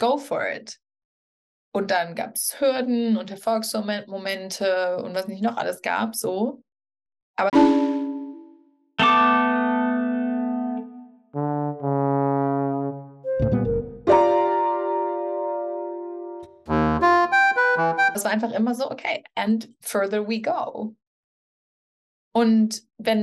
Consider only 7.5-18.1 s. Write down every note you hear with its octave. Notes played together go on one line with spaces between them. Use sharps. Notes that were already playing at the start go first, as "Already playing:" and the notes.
C#4 D4 E4 G#4 D5 A5
A3 B3 A4 D6
D3
C#3
C5
C#2 A2
A#2 G3 B3
F#1 A#4
F4 G4 D5 F5 A#5
D#2
F4
G5
B4
E3
G5